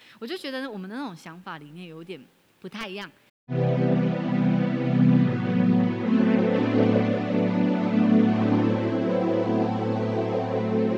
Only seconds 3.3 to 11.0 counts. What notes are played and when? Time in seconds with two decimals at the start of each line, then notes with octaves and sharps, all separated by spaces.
3.47 C3 E3 G3 B3
3.90 B3
5.18 A2 F#3
6.02 A3 C4
6.45 B3 D4
6.88 A2 F#3
7.72 A3
8.02 B3
8.30 A3 C4
8.58 A2 F#3 C4 E4
9.01 B3
9.43 A3
9.85 B3
10.28 A2 F#3 A3 C4
10.57 A3 C4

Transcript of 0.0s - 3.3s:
我就觉得我们的那种想法理念有点不太一样。